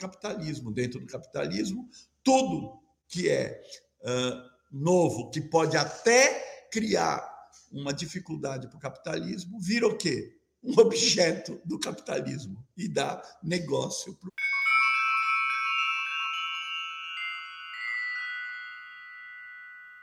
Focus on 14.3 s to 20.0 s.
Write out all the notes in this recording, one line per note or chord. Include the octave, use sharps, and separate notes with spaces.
G6 C#7
C#6
C#7
E6 D7
C#6 E7
G6 D#7
C#6
D#7
E6 D7
C#6
G6 D#7
C#6 F7
E6 E7
C#6
G6 F7
C#6
E6 F#7
C#6
F#7
D#6 F7
D#6
F#6
F#6
D#6 C7
D#6
F#6
F#6
D#6 B6
C7
D#6 B6
F#6
F#6
D#6
D#6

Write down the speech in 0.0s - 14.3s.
capitalismo. Dentro do capitalismo, tudo que é uh, novo, que pode até criar uma dificuldade para o capitalismo, vira o quê? Um objeto do capitalismo e dá negócio para